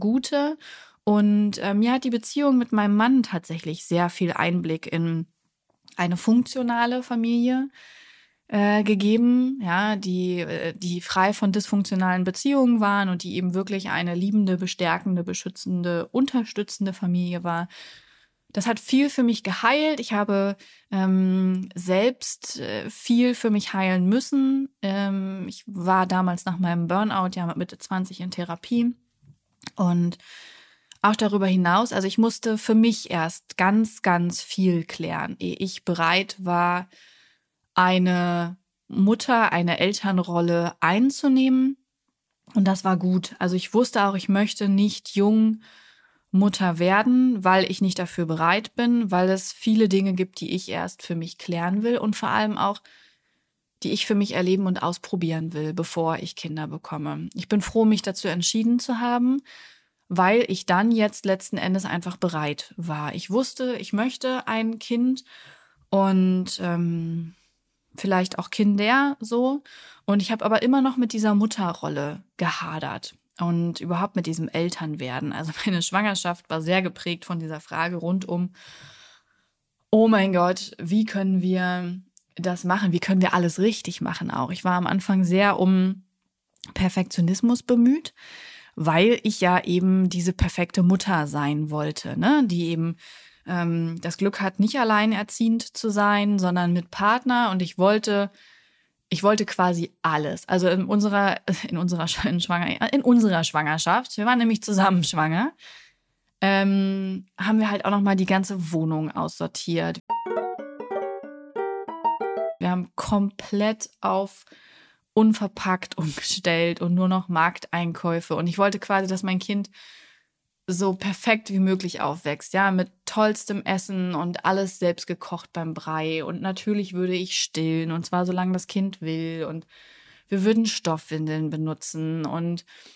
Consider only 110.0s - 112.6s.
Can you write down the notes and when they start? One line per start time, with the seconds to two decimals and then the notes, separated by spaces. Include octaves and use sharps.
110.10 A#5
110.26 F#4 A#4
110.36 E5
110.42 F#5
110.58 D4 C#5
110.80 B4
110.91 G4 A#4 D5
111.02 C#5
111.23 D4
111.56 G4 A#4
111.88 E4 B5
112.04 A#5
112.20 G4 A#4 G5
112.37 E5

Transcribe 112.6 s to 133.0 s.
Wir haben komplett auf unverpackt umgestellt und nur noch Markteinkäufe. Und ich wollte quasi, dass mein Kind so perfekt wie möglich aufwächst, ja, mit tollstem Essen und alles selbst gekocht beim Brei. Und natürlich würde ich stillen, und zwar solange das Kind will. Und wir würden Stoffwindeln benutzen und